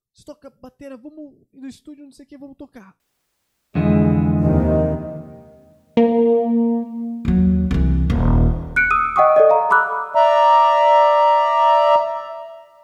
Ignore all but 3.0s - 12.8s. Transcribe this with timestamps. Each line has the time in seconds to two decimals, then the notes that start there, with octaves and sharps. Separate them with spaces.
3.75 F2 D3 E3 G#3
4.40 D#2 C3 D#3
5.97 A#3
7.25 D#2 F#3
7.71 C2 E3
8.10 D#1
8.76 F#6 C#7 D7
8.91 D#6 E6 D#7
9.16 D#5 F#5 G5 C#6 D#6
9.36 A4 D5 D#5
9.50 F5 A#5
9.70 A#5 B5 D6 E6 F#6
10.15 D5 E5 A#5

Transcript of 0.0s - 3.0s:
você toca bateria, vamos ir no estúdio, não sei o que, vamos tocar.